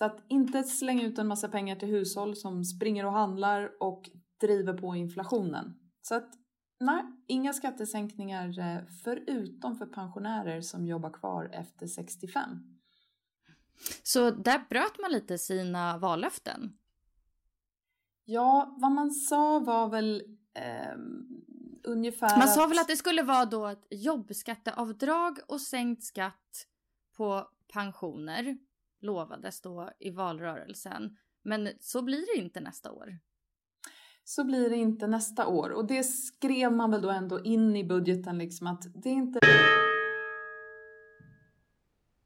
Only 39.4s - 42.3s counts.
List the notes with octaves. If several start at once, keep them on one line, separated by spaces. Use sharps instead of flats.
A4 D#5 G#6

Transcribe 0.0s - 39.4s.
att inte slänga ut en massa pengar till hushåll som springer och handlar och driver på inflationen. Så att nej, inga skattesänkningar eh, förutom för pensionärer som jobbar kvar efter 65. Så där bröt man lite sina vallöften? Ja, vad man sa var väl eh, ungefär... Man sa väl att det skulle vara då ett jobbskatteavdrag och sänkt skatt på pensioner lovades då i valrörelsen. Men så blir det inte nästa år. Så blir det inte nästa år och det skrev man väl då ändå in i budgeten liksom att det är inte